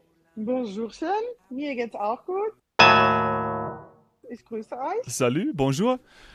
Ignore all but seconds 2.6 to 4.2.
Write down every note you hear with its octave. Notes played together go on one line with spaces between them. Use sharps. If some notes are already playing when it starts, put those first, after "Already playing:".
D#2 A2 F#3 G#5 A5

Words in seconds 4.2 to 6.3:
Ich grüße euch. Salut, bonjour.